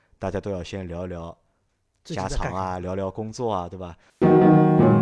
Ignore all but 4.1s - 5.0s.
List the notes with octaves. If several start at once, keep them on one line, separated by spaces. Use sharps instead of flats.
D#3 F#3 A#3 D#4 F#4
D#3
A#2 G#3 F#4 C#5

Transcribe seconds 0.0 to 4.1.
大家都要先聊一聊家常啊，聊聊工作啊，对吧？